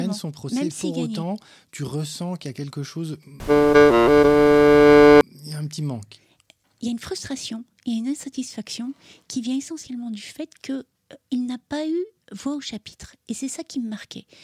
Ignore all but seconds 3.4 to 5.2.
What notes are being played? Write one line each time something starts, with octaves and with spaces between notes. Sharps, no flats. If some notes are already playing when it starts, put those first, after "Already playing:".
D3
D3
A#2
D3
D3